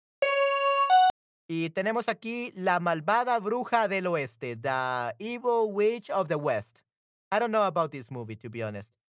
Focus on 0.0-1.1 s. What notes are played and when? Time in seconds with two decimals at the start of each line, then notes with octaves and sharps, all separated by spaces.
0.22 C#5
0.90 F#5